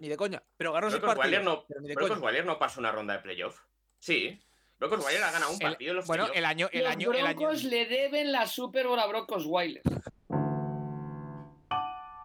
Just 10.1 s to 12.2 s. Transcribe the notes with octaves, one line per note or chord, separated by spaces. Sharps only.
A1 D2
F#5 A5 D6 D#7 F#7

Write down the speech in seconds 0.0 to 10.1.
Ni de coña. Pero ganó seis Brock partidos. No, pero ni de Brock. Osweiler no pasó una ronda de playoff. Sí. Brock Osweiler ha ganado un El- partido en los bueno, el año, el Los año, el año. Broncos le deben la Super Bowl a Broncos Osweiler.